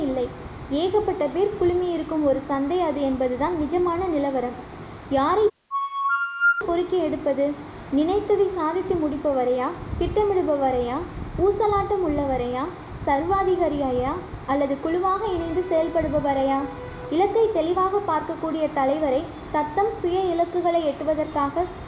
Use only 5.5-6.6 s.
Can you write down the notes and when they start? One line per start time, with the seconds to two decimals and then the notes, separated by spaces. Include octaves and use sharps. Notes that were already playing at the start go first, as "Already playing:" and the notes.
5.72 C#6
6.09 F6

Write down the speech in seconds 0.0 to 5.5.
இல்லை. ஏகப்பட்ட பேர் குழுமியிருக்கும் ஒரு சந்தை அது என்பதுதான் நிஜமான நிலவரம். யாரை